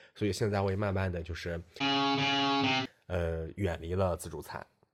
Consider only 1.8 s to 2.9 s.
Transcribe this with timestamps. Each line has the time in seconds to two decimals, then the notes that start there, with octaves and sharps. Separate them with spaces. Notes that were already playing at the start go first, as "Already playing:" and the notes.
Already playing: C#3
2.18 C#3
2.64 C3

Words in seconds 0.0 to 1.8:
所以现在我也慢慢的就是